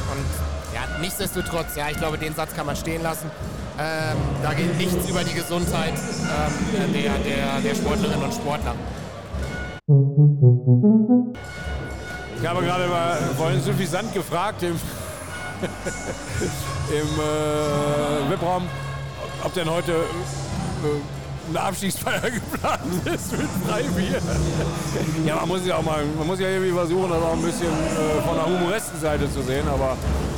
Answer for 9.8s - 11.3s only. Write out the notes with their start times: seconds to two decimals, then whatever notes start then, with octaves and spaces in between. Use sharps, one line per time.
9.88 D3
9.93 C#3
10.17 D3
10.41 B2
10.66 B2
10.83 G#3
10.90 A3
11.08 B3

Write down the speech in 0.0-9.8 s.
Und nichtsdestotrotz, ja, ich glaube, den Satz kann man stehen lassen. Ähm, da geht nichts über die Gesundheit ähm, der, der, der Sportlerinnen und Sportler.